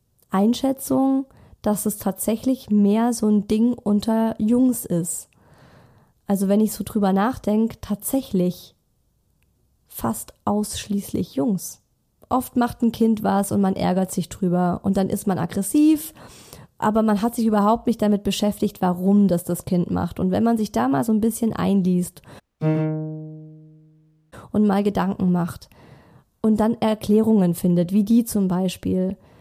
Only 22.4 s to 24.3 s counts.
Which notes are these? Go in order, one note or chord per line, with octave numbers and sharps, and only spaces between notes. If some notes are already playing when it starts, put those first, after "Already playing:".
D#3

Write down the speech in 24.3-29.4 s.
und mal Gedanken macht, und dann Erklärungen findet, wie die zum Beispiel.